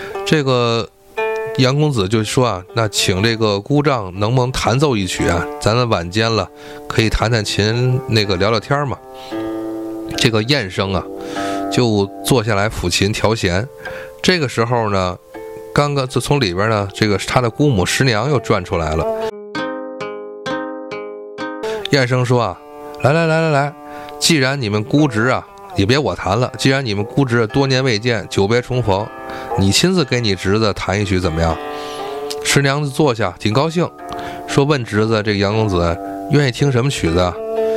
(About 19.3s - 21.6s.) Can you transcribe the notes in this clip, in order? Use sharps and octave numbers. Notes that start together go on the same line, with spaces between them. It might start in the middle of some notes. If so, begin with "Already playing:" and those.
Already playing: G#3
C4 D#4
G#3
C4 D#4
G#3
C4 D#4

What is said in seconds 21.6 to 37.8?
燕生说啊，来来来来来，既然你们姑侄啊，也别我弹了。既然你们姑侄多年未见，久别重逢，你亲自给你侄子弹一曲怎么样？十娘子坐下，挺高兴，说问侄子这个杨公子愿意听什么曲子啊？